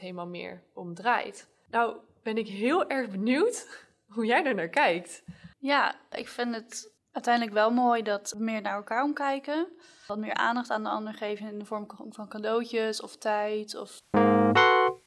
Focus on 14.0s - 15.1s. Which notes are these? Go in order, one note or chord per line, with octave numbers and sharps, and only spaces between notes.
G#2 A#3
F#4 A4 B4 F#5 C6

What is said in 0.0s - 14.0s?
helemaal meer om draait. Nou, ben ik heel erg benieuwd hoe jij er naar kijkt. Ja, ik vind het uiteindelijk wel mooi dat we meer naar elkaar omkijken. Wat meer aandacht aan de ander geven in de vorm van cadeautjes of tijd of